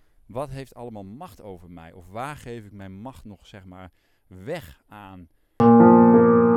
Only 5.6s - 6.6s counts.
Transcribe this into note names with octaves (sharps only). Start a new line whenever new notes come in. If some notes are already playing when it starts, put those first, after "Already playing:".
Already playing: A#2
F3
A#3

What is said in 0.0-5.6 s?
Wat heeft allemaal macht over mij? Of waar geef ik mijn macht nog zeg maar weg aan,